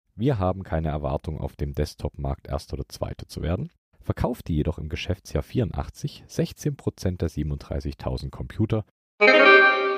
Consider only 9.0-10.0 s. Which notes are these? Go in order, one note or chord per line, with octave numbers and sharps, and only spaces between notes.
G#3
C4
D#4
C#4
G4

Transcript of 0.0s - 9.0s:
„Wir haben keine Erwartung, auf dem Desktop-Markt Erster oder Zweiter zu werden“, verkaufte jedoch im Geschäftsjahr 84 16 Prozent der 37.000 Computer,